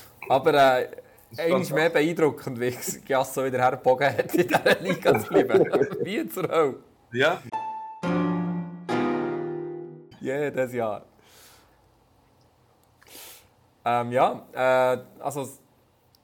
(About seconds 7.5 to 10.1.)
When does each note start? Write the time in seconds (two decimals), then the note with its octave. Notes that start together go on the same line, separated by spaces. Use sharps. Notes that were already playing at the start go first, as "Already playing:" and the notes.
7.53 A5
8.03 F3 F#3 C#4 D4
8.89 D#3 B3 D#4 F4 G4 G#4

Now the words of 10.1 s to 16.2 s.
Jedes Jahr. Ähm, ja, äh, also